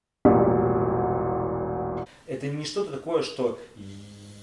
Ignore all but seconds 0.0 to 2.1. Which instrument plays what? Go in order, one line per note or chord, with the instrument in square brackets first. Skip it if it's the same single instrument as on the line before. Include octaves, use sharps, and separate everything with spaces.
[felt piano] E1 A1 A#2 G3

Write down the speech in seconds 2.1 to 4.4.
Это не что-то такое, что